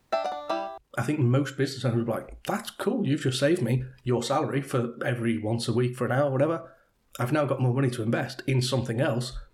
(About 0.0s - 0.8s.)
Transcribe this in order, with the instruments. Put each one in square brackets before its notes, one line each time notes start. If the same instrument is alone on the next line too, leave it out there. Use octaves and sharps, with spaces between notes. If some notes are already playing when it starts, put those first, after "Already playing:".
[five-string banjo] D4 E5 G5
D5 F#5
D4
G3 E4 G4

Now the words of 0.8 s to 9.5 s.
I think most business owners would be like, that's cool. You've just saved me your salary for every once a week for an hour, whatever. I've now got more money to invest in something else,